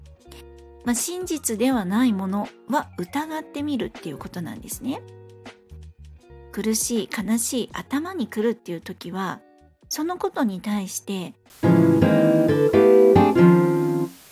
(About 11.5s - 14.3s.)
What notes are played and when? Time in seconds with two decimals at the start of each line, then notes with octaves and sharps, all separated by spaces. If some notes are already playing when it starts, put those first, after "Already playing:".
11.63 A2 C#3 E3 F3 G#3
12.01 D#3 E3 G#3 A#3 C4 D#4
12.48 D3 A4 B4 E5 A5
12.73 A3 B3 E4 G4 B4 F5
13.15 A3 C4 D4 G#4 G5 A5
13.35 D#3 F3 A3 C4 C#4 F4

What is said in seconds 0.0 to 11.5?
まあ、真実ではないものは疑ってみるっていうことなんですね。苦しい悲しい頭に来るっていう時はそのことに対して